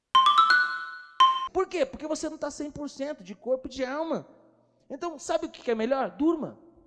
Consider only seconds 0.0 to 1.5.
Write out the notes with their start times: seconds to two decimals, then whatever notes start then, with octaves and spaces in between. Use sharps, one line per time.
0.15 C6
0.26 D6
0.38 E6
0.50 F#6
1.20 C6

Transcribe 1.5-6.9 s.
Por quê? Porque você não está 100% de corpo e de alma. Então, sabe o que é melhor? Durma.